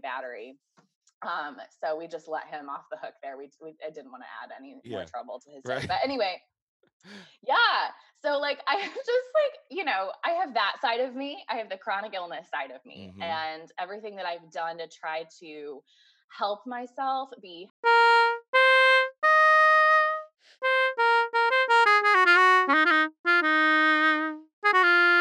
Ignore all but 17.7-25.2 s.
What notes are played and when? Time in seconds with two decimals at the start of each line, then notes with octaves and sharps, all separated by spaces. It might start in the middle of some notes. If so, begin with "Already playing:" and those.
17.85 A#4
18.54 C5
19.24 D#5
20.63 C5
20.98 A#4
21.34 A#4
21.51 C5
21.69 A#4
21.86 G#4
22.03 G#4
22.14 F#4
22.26 F4
22.37 F#4
22.68 C#4
22.74 D#4
22.85 F4
22.91 D#4
23.26 F4
23.42 D#4
24.64 G#4
24.73 F#4
24.83 F4